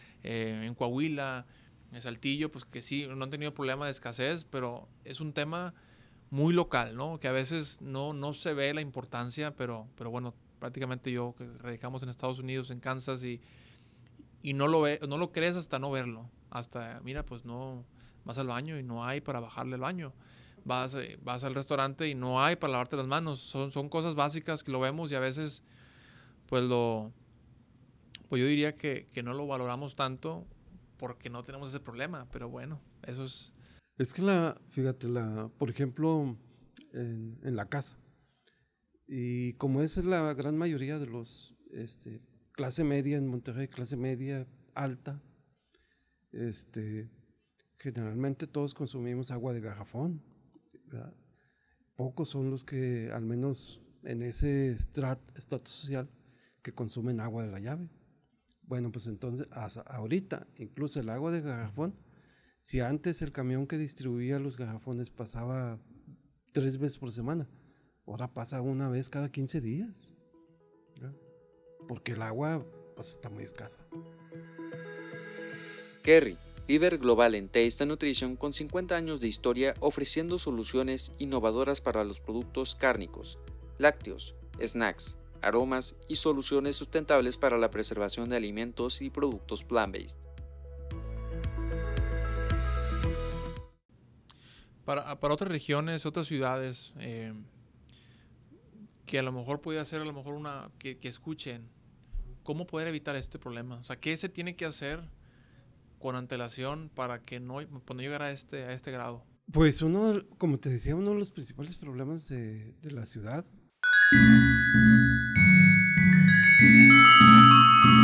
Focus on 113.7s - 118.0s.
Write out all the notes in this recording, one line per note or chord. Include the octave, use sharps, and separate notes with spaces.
F#6
G#6
A6
C#2 B2 A3 C#4 B6
C#2 B2 A3 C#4
G#2 D#3 F#3 C#7
G#2 D#3 F#3 B6
A6
G#6
C#7
B2 A3 C#4 B6
C#7
E6
D#6
B2 A3 C#4 E6
C#6
B2 A3 C#4 D#6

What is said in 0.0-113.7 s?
eh, en Coahuila, en Saltillo, pues que sí no han tenido problema de escasez, pero es un tema muy local, ¿no? Que a veces no, no se ve la importancia, pero, pero bueno, prácticamente yo que radicamos en Estados Unidos, en Kansas y y no lo, ve, no lo crees hasta no verlo. Hasta, mira, pues no, vas al baño y no hay para bajarle el baño. Vas, eh, vas al restaurante y no hay para lavarte las manos. Son, son cosas básicas que lo vemos y a veces, pues lo, pues yo diría que, que no lo valoramos tanto porque no tenemos ese problema. Pero bueno, eso es... Es que la, fíjate, la, por ejemplo, en, en la casa, y como es la gran mayoría de los este, clase media en Monterrey, clase media alta, este, generalmente todos consumimos agua de garrafón. Pocos son los que, al menos en ese estatus social, que consumen agua de la llave. Bueno, pues entonces, ahorita, incluso el agua de garrafón, si antes el camión que distribuía los garrafones pasaba tres veces por semana, ahora pasa una vez cada 15 días porque el agua pues está muy escasa. Kerry, líder global en Taste Nutrition con 50 años de historia ofreciendo soluciones innovadoras para los productos cárnicos, lácteos, snacks, aromas y soluciones sustentables para la preservación de alimentos y productos plant-based. Para, otras regiones, otras ciudades, eh, que a lo mejor puede ser a lo mejor una que, escuchen cómo poder evitar este problema. O sea, qué se tiene que hacer con antelación para que no, cuando llegara a este, a este grado. Pues uno, como te decía, uno de los principales problemas de, de la ciudad